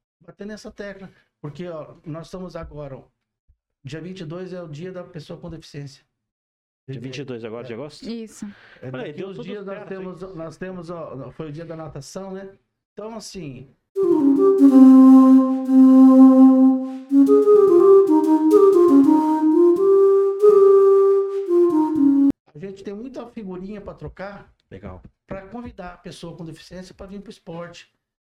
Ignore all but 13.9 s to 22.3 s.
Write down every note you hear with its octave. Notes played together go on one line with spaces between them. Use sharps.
G4
F4
D#4
C#4
G4
C#4
C4
C4
C#4
G#4
G#4
G4
F4
G4
D#4
D#4
G#4
G4
F4
C#4
D#4
F4
G4
G#4
G4
F4
D#4
C#4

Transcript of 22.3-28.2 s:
a gente tem muita figurinha para trocar Legal. para convidar a pessoa com deficiência para vir para o esporte,